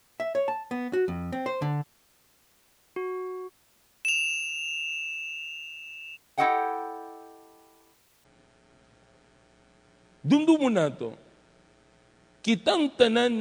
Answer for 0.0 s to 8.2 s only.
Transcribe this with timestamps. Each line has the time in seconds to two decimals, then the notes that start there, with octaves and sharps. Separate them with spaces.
0.20 E5
0.35 C#5
0.48 A5
0.71 B3
0.93 F#4
1.08 F2
1.32 C4
1.46 C5
1.62 D3
2.96 F#4
4.05 E7 F7
6.38 E4 G4 A4 D#5 F#5 G5